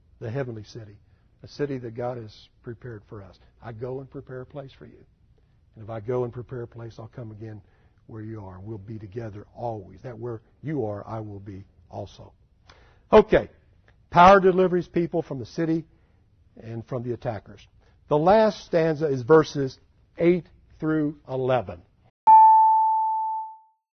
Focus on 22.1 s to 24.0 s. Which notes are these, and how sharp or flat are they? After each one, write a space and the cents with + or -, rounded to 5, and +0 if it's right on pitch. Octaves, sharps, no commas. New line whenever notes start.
A5 +0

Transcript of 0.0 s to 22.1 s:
the heavenly city, a city that God has prepared for us. I go and prepare a place for you. And if I go and prepare a place, I'll come again where you are. We'll be together always. That where you are, I will be also. Okay. Power delivers people from the city and from the attackers. The last stanza is verses 8 through 11.